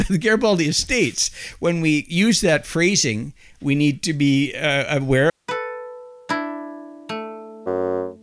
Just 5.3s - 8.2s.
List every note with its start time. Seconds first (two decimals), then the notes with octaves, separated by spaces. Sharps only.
5.48 A4 B4
6.29 D4 E4
7.09 A3
7.66 F#2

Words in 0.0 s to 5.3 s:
the Garibaldi Estates. When we use that phrasing, we need to be uh, aware